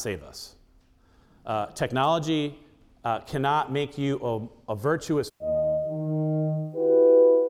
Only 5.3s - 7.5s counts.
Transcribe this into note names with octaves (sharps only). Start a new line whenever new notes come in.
D#2 D#5
D#3
E4 F#4 G4 B4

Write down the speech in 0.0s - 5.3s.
save us. Uh, technology uh, cannot make you a, a virtuous